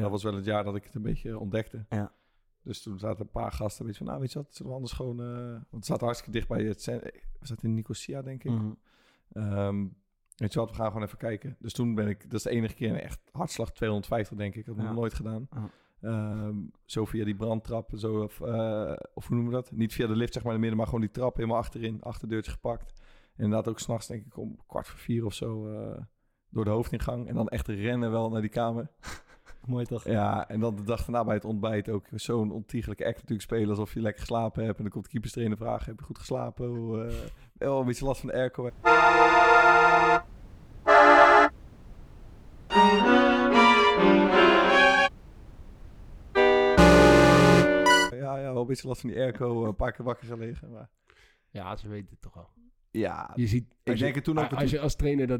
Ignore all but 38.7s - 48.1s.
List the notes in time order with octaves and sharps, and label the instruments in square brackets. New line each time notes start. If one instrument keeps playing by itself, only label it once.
[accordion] E3 F4 A#4 F5 A5 D#6
D4 F4 G#4 D5 E5
[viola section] G3 G#3 A#5
B3 C#4 F4
A#3 G#4 D5 B5
F3 G3 D4
F#3 G3 C4 E4 F4 G#4
C#5 G5 G#5
[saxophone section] B3 D#4 G4
[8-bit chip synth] C2 F3 G#4 [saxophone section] F#2 D4
[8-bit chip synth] B5 F#6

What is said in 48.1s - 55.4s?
Ja, ja, wel een beetje last van die airco. Een paar keer wakker gelegen. Maar Ja, ze weten het toch wel. Ja, Je ziet, Ik als je- denk het toen ook- Als je als trainer dat